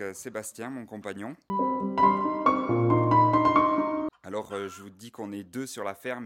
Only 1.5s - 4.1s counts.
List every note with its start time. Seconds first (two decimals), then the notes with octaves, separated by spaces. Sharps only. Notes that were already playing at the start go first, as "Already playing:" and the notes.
Already playing: G3 B5
1.59 C4
1.80 G3
1.98 B5
2.02 G3 C6
2.25 D#4
2.46 C4 C#6
2.69 A#2
2.90 D#4 C6
3.11 D#4 B5
3.33 D#4 C6
3.45 C6
3.56 D#4 C#6
3.78 D#4